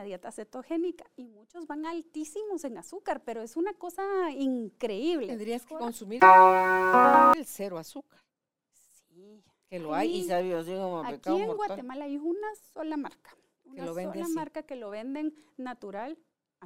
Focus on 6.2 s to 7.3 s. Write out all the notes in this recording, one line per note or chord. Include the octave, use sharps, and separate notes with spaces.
F#3 F#4
B3
C#4
D#4